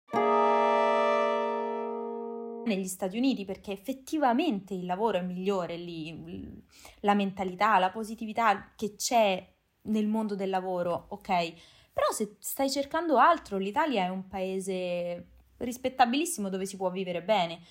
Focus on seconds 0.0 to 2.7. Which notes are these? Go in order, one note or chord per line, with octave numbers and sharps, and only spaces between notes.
A#3 G#4 D5 E5